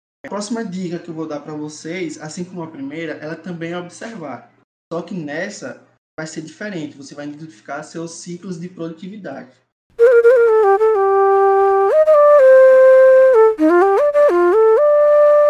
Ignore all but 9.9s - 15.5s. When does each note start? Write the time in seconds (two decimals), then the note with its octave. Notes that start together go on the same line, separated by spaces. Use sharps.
9.99 A#4
10.07 C5
10.12 A#4
10.23 A#4
10.31 C5
10.36 A#4
10.48 A4
10.63 G4
10.79 A4
10.95 G4
11.91 D#5
12.06 D#5
12.14 D5
12.39 C5
13.34 A4
13.59 D#4
13.70 F4
13.82 G4
13.98 D5
14.13 D5
14.29 F4
14.53 A4
14.78 D5